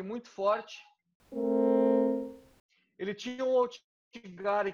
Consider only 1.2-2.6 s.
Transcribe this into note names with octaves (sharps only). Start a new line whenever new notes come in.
A3 C4 A#4